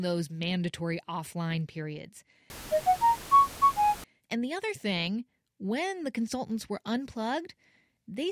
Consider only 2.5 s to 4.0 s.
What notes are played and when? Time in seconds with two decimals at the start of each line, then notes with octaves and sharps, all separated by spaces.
2.71 D#5
2.86 F#5
3.01 A#5
3.32 C#6
3.62 C#6
3.77 G#5